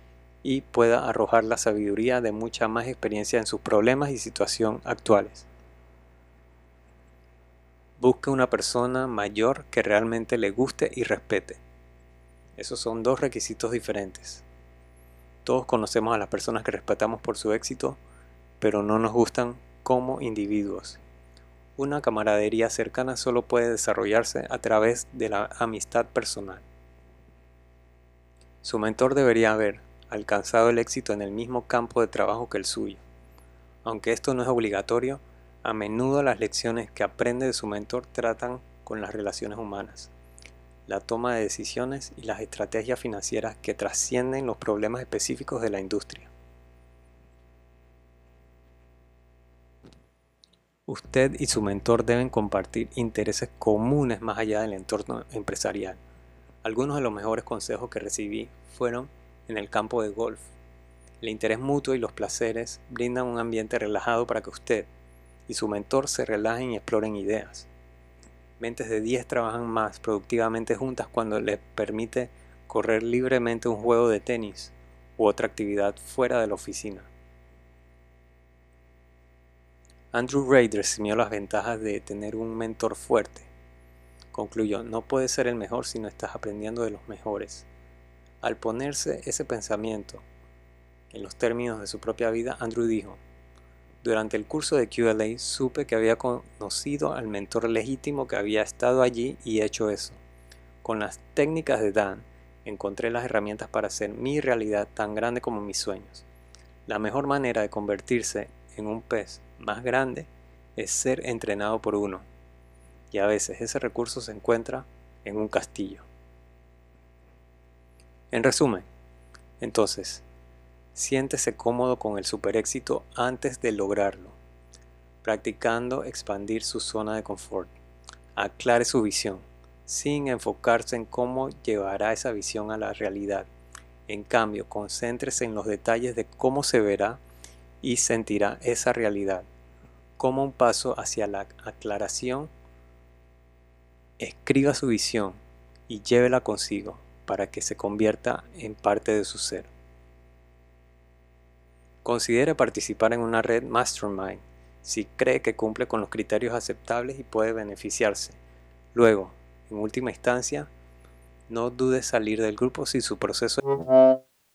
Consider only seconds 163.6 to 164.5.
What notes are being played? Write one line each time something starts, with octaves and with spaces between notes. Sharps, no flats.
C#3
E2
C3